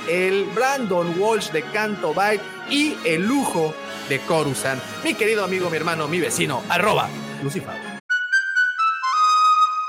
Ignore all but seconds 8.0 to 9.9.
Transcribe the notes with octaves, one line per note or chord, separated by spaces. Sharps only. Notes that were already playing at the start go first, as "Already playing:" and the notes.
F#6
G6
F#6
E6
C6
D#6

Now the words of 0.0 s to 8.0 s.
el Brandon Walsh de Canto Bite y el lujo de Coruscant. Mi querido amigo, mi hermano, mi vecino, arroba Lucifer.